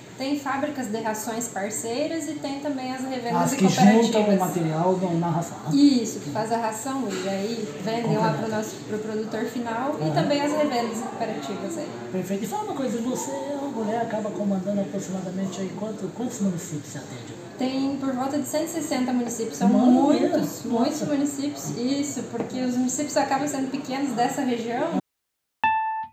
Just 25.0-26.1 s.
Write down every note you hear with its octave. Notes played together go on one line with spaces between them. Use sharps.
A5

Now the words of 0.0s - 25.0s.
tem fábricas de rações parceiras e tem também as revendas as que juntam o material na ração. Né? Isso, que faz a ração e aí vendem lá para o nosso pro produtor final uhum. e também as revendas cooperativas aí. Perfeito. E fala uma coisa, você é uma mulher, acaba comandando aproximadamente aí quanto, quantos municípios você atende? Tem por volta de 160 municípios, são Mano, muitos, muitos municípios. Isso, porque os municípios acabam sendo pequenos dessa região, uhum.